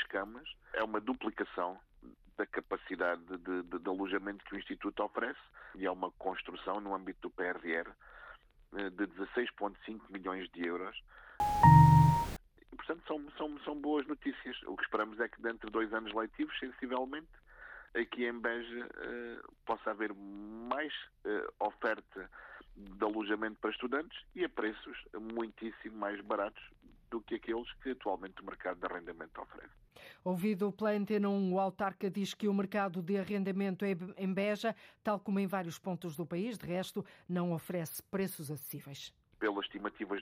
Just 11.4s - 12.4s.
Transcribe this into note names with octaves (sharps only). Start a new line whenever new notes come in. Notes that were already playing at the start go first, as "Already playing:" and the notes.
Already playing: G#5
F2 C3 D#3 A#5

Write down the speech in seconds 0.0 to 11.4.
camas, é uma duplicação da capacidade de, de, de, alojamento que o Instituto oferece. E é uma construção no âmbito do PRR eh, de 16,5 milhões de euros.